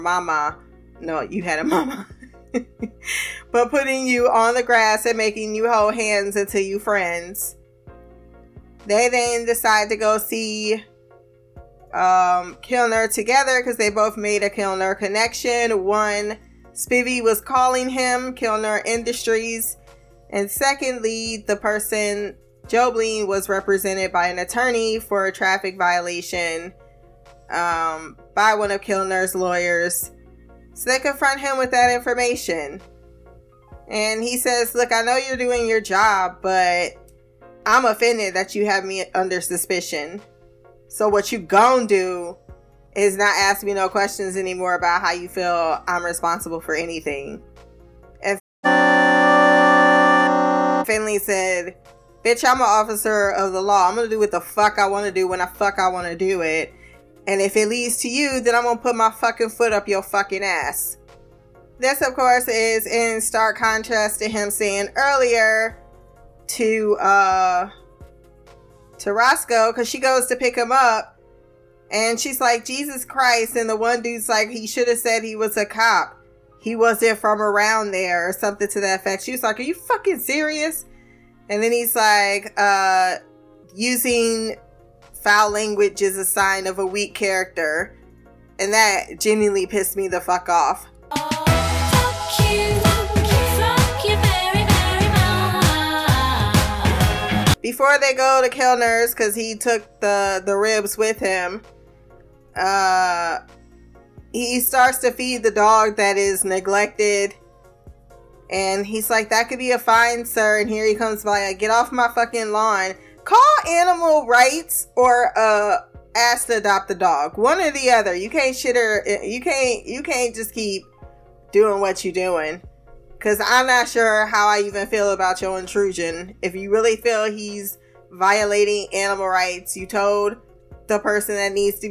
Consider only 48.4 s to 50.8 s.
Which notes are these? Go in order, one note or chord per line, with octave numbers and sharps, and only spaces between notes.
F#3 C4 D4 D5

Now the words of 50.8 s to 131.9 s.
Finley said, Bitch, I'm an officer of the law. I'm gonna do what the fuck I wanna do when I fuck I wanna do it. And if it leads to you, then I'm gonna put my fucking foot up your fucking ass. This, of course, is in stark contrast to him saying earlier to uh to Roscoe because she goes to pick him up and she's like, Jesus Christ. And the one dude's like, he should have said he was a cop. He wasn't from around there or something to that effect. She was like, Are you fucking serious? And then he's like, uh, using foul language is a sign of a weak character. And that genuinely pissed me the fuck off. Before they go to Kilner's, because he took the, the ribs with him, uh, he starts to feed the dog that is neglected. And he's like, that could be a fine, sir. And here he comes by, like, get off my fucking lawn. Call animal rights or uh ask to adopt the dog. One or the other. You can't shit her you can't you can't just keep doing what you're doing. Cause I'm not sure how I even feel about your intrusion. If you really feel he's violating animal rights, you told the person that needs to